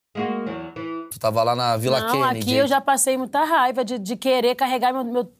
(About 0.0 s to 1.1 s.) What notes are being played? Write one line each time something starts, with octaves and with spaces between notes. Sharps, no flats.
G#3 A#3 F#4
E2 E3 F#3
E3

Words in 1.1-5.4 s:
Tu tava lá na Vila não, Kennedy. aqui eu já passei muita raiva de, de querer carregar meu, meu.